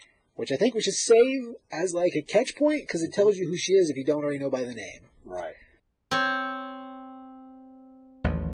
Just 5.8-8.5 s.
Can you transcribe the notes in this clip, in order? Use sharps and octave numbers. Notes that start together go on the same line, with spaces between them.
C4 C#5
A1 D#2 F3